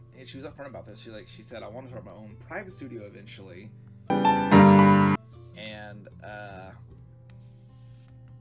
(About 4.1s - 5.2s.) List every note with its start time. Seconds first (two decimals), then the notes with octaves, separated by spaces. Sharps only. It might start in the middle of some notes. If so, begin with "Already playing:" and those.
Already playing: C#3 E3 G3 B3 G5
4.25 A5
4.51 G2 D3 G3 A#3 A#5
4.79 B5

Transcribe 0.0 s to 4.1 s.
and she was upfront about this. She like, she said, I want to start my own private studio eventually,